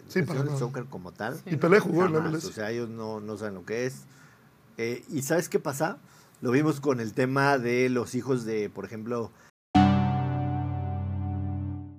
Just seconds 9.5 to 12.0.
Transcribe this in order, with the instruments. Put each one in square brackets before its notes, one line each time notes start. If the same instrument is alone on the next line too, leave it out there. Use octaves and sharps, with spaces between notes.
[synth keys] F#2 C3 G3 D4 F#5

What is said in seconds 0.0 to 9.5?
En Sí, cuestión del soccer como tal. Y Pelé jugó en la. MLS. O sea, ellos no, no saben lo que es. Eh, ¿Y sabes qué pasa? Lo vimos con el tema de los hijos de, por ejemplo,